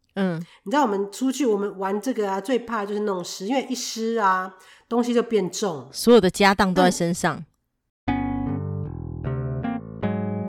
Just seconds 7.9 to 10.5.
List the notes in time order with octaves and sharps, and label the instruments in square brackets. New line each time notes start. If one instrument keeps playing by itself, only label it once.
[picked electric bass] G1 B3 C#4
G2 D3
E1
D2 C3
A1 A#3 C4
G#2 F#3 G#3